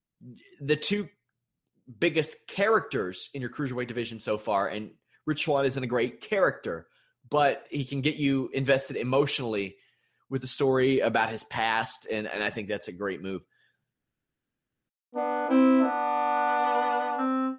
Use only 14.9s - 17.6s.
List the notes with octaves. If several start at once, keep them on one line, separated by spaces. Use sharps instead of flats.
B3 D4
C4 E4
B3 D4
C4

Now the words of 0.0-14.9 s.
the two biggest characters in your cruiserweight division so far, and Rich Swann isn't a great character, but he can get you invested emotionally with the story about his past, and, and I think that's a great move.